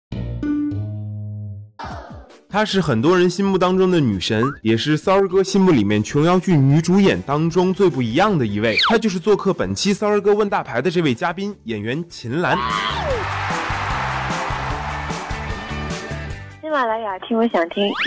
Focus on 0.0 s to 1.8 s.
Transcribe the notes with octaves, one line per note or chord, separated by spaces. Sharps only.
A#1
D4
G#2